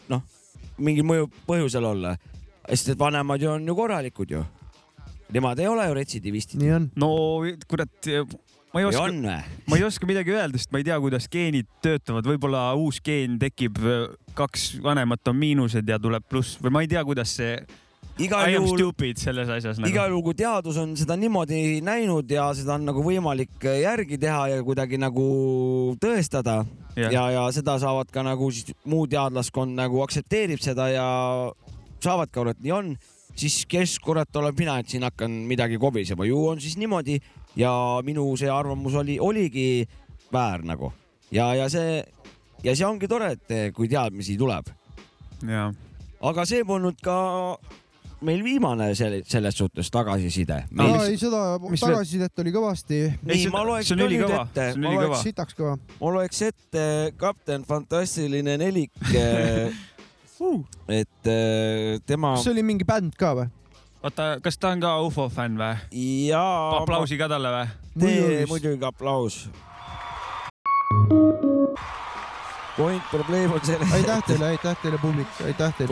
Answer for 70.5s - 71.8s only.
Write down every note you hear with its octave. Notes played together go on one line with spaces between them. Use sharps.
C#6
G#2
D#4
C#4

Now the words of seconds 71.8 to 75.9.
point, probleem on selles, aitäh teile, aitäh teile, publik, aitäh teile.